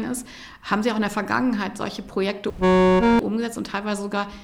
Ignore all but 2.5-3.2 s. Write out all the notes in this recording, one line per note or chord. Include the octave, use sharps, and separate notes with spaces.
F#3
A#3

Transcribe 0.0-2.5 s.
ist, haben Sie auch in der Vergangenheit solche Projekte